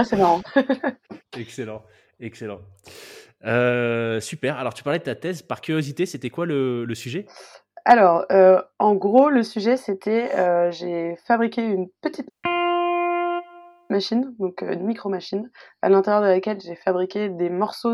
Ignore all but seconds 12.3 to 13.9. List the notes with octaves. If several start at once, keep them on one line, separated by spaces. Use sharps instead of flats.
F4